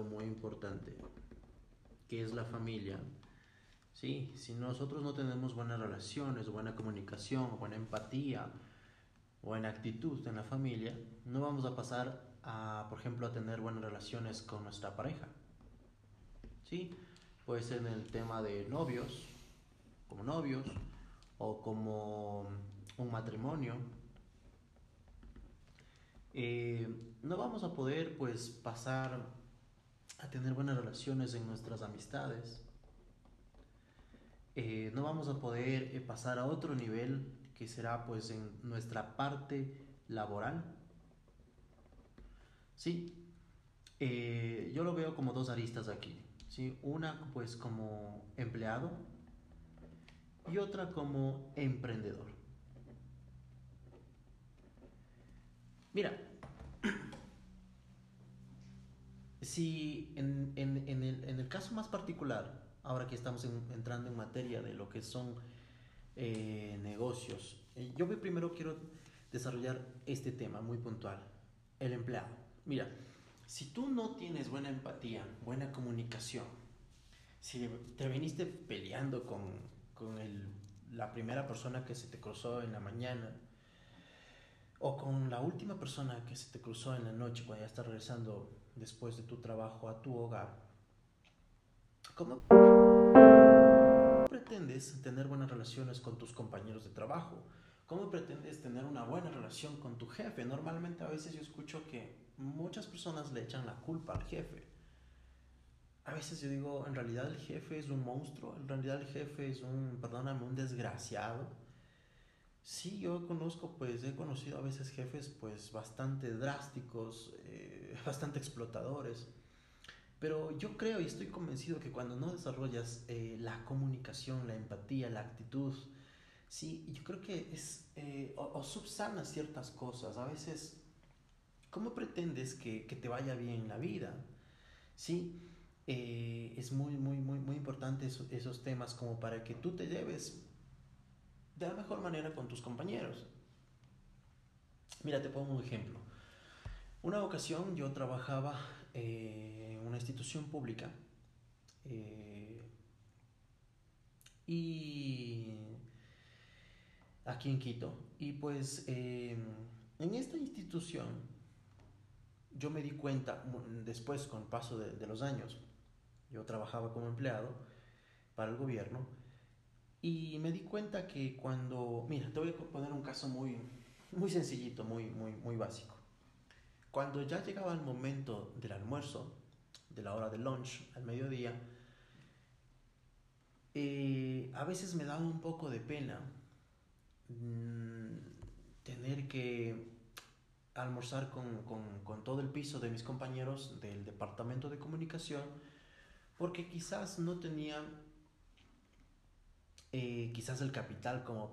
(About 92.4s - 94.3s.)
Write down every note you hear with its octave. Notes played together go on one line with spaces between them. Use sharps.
G3 A#3
A3 C4